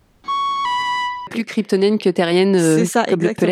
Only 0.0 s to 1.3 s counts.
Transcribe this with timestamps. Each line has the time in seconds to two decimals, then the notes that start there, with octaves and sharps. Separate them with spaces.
0.26 C#6
0.65 B5